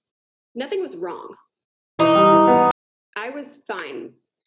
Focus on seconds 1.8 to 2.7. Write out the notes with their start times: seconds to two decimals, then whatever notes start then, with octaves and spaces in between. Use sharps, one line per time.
1.99 E3 D#4
2.15 G3
2.32 E3
2.48 B3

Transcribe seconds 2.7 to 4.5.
I was fine.